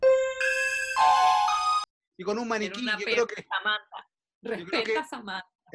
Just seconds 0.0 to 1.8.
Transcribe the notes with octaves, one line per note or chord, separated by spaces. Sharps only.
C5
G6 G#6 D#7 E7
F#5 G#5 A5 C6
D#6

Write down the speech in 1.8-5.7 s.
y con un maniquí. una Yo creo perra, que Samantha. creo Respeta que- a Samantha.